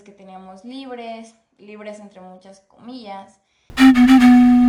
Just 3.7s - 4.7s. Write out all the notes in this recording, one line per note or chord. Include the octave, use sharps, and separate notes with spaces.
C4
B3
C4
B3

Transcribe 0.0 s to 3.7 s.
que teníamos libres, libres entre muchas comillas,